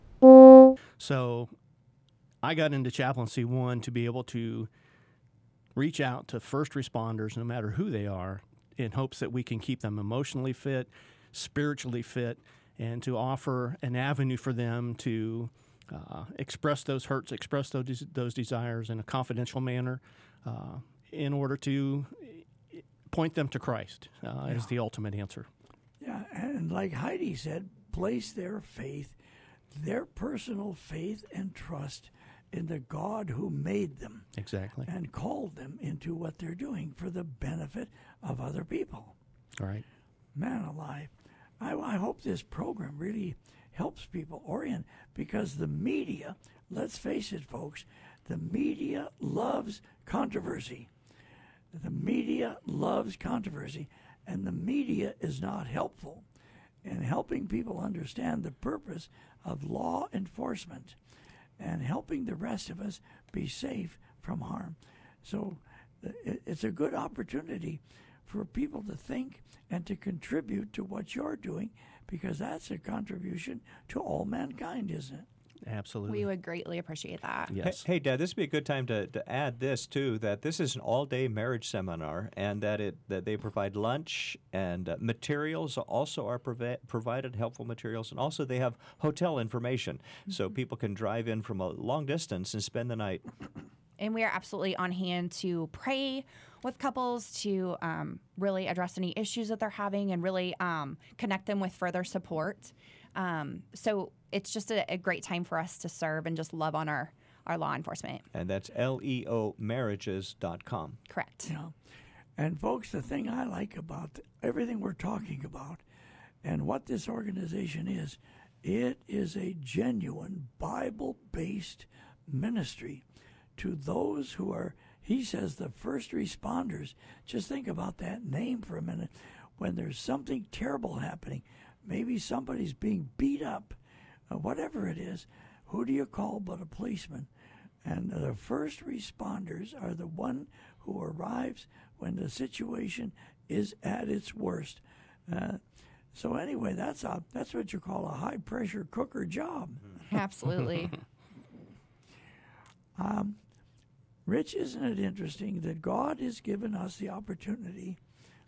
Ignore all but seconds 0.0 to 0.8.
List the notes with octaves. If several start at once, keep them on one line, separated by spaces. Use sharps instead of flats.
C4